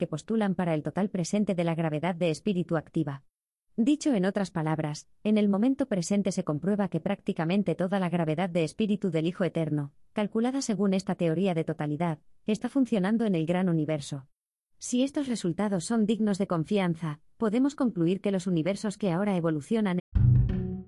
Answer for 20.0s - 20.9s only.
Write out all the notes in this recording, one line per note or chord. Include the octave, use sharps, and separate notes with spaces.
G2 B2
A1
F2 F#3